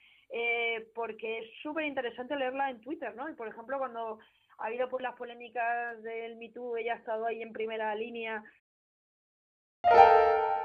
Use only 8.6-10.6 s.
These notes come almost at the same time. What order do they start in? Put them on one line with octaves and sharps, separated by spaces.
F5 D#5 A#4 A4 G5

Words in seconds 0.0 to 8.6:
eh, porque es súper interesante leerla en Twitter, ¿no? Y por ejemplo cuando ha habido pues las polémicas del Me Too, ella ha estado ahí en primera línea